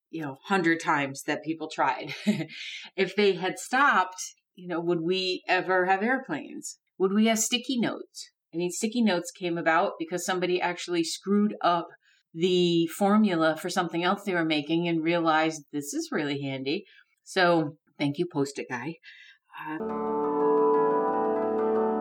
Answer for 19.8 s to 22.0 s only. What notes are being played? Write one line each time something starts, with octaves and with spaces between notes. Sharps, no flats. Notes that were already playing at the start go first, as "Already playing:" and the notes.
Already playing: F#2 A3
D3
A3
B3 A4
E3 C#5
E3 E4
E3 C#4
G3 D4
A2
F#4
A2
E4
A2
A3 D4
F#3 D4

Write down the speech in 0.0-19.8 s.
you know, hundred times that people tried. if they had stopped, you know, would we ever have airplanes? Would we have sticky notes? I mean, sticky notes came about because somebody actually screwed up the formula for something else they were making and realized this is really handy. So thank you, post it guy, uh,